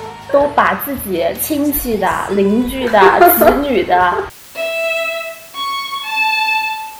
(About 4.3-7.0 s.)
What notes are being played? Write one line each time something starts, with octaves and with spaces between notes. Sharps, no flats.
E5
C#6
A5